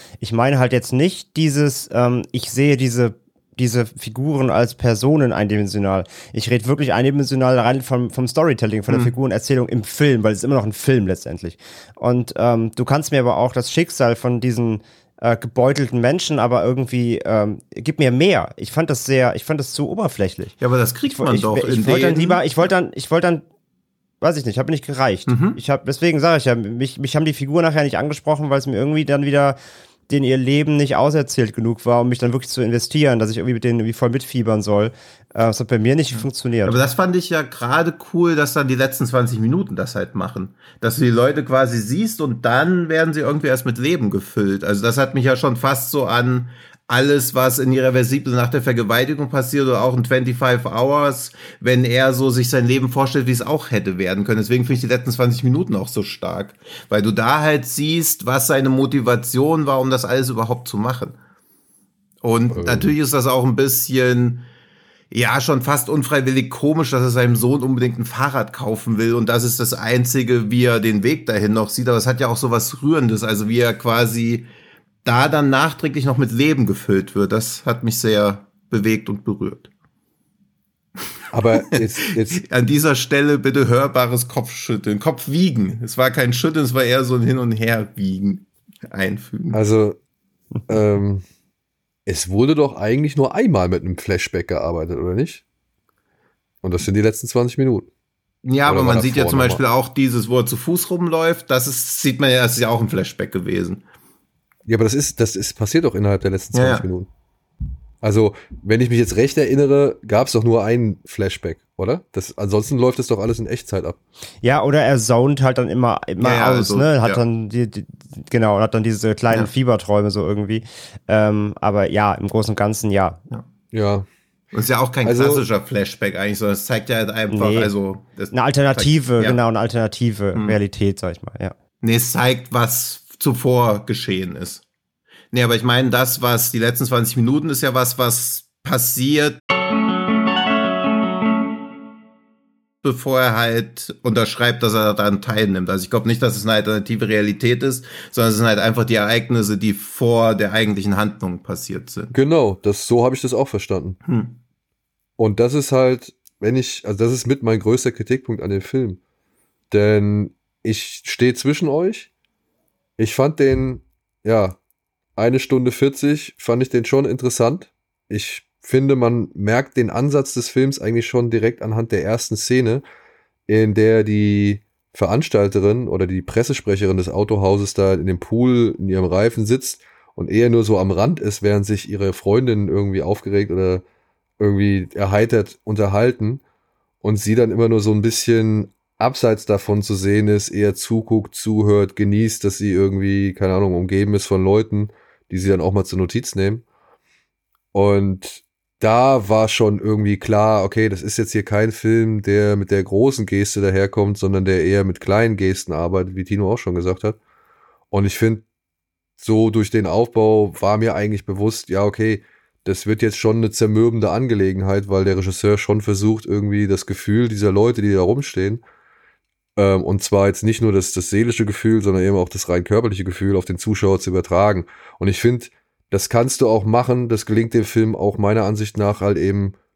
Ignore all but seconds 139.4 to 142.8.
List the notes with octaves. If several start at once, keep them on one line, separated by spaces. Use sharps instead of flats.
F#3 A4 C#5
A3 C#4
F#3
A3 C#4
F#3 A4 C#5
F#5
A3 C#4 C#5 E5
F#3
A3 C#4
F#3
A3 C#4